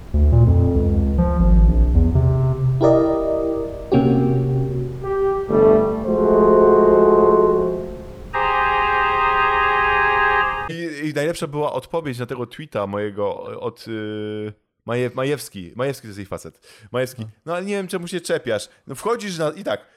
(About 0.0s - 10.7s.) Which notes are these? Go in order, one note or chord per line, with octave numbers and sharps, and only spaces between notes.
D2
A#2
F2
C#2
F3
G#1
A#1
E2
C3
E4 G4 A#4 D5 D#5
C3 A#3 C#4 F#4 G4
G4
G1 E3 G3 A3
F3 G#3 A3 F#4 C5
G4 G#4 C5 G#5 A#5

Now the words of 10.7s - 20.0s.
I, I najlepsza była odpowiedź na tego tweeta mojego od y, Maje, Majewski. Majewski to jest jej facet. Majewski. No ale nie wiem, czemu się czepiasz. No wchodzisz na... I tak,